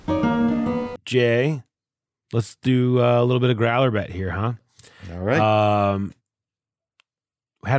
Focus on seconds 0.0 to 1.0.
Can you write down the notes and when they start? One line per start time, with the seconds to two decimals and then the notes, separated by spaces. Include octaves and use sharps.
0.08 D#4 C#5 D5
0.23 A#3
0.48 D4 D#5
0.66 B3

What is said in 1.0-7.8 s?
Jay. Let's do uh, a little bit of growler bet here, huh? All right. Um, had